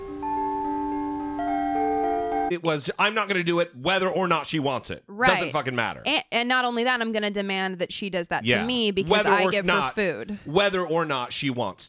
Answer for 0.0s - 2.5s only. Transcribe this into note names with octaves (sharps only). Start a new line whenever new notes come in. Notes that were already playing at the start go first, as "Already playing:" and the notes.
Already playing: G4
D4
A5
G4
D4
G4
D4
F5
D4 G5
A4 G5
F4 F5
D4 G5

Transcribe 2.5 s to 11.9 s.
it, was. I'm not going to do it whether or not she wants it. Right, doesn't fucking matter. and, and not only that, I'm going to demand that she does that Yeah. to me because Whether I give not- her food. whether or not she wants